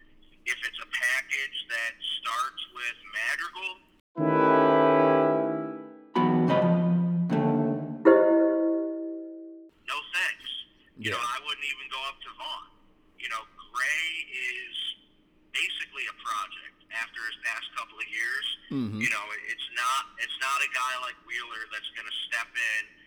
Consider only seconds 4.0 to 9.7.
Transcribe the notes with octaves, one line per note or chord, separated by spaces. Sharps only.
D#3 A3 C#4 E4 G4 B4
E2 F#3 B3 F#4 B5
G#2 C#3 C4 D#5 B5
F3
D#2 D3 A3
E4 G4 C5 D#5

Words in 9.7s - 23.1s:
no thanks. You know, Yeah. I wouldn't even go up to Vaughn. You know, Gray is basically a project after his past couple of years. You know, it's not it's not a guy like Wheeler that's going to step in